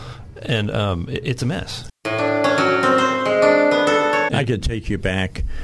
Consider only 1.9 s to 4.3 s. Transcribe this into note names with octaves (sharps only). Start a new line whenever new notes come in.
A2
D4
C#4
F#3
C4
C5
G#3
D4
B3
A4
C#5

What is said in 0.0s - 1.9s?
and um, it- it's a mess.